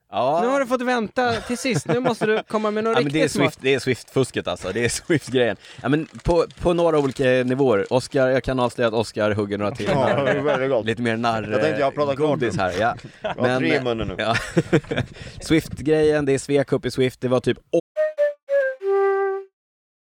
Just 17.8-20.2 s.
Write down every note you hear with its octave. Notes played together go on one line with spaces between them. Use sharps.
D#5
D5
C#5
C5
G4